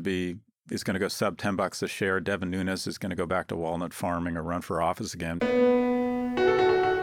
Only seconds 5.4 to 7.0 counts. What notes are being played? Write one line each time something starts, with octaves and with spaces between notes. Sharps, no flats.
B3
F#4
A4
F#4
F#4
F#4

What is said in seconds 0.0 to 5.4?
be is going to go sub ten bucks a share. Devin Nunes is going to go back to walnut farming or run for office again